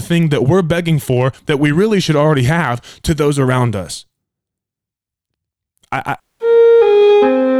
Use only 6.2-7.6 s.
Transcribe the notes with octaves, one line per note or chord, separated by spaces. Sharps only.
A#4
G#4
C4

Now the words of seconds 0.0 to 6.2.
thing that we're begging for that we really should already have to those around us. I,